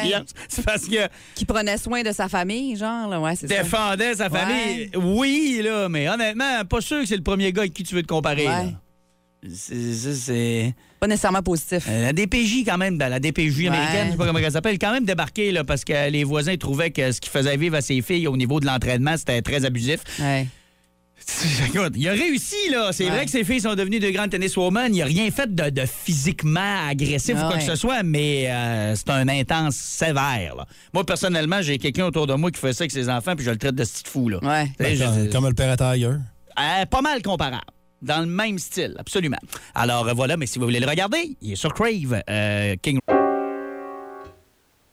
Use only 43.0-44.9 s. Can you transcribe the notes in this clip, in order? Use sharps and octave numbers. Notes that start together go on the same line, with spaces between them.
C#4 F#4 G4 C5 D#5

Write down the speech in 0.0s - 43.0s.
Williams. C'est parce que Qui prenait soin de sa famille, genre, là, ouais, c'est ça. défendait sa famille. Oui, là, mais honnêtement, pas sûr que c'est le premier gars avec qui tu veux te comparer. Là. C'est-. Pas nécessairement positif. Euh, La DPJ, quand même, ben, la DPJ américaine, je sais pas comment elle s'appelle, quand même débarqué là, parce que les voisins trouvaient que ce qu'il faisait vivre à ses filles au niveau de l'entraînement, c'était très abusif. Ouais. Il a réussi, là. C'est Ouais. vrai que ses filles sont devenues de grandes tenniswomen. Il a rien fait de, de physiquement agressif ou quoi que ce soit, mais euh, c'est un intense sévère. là. Moi, personnellement, j'ai quelqu'un autour de moi qui fait ça avec ses enfants, puis je le traite de petit fou. Là. Ouais. Je- Comme, comme le père à Tiger. euh, pas mal comparable. Dans le même style, absolument. Alors euh, voilà, mais si vous voulez le regarder, il est sur Crave, euh, King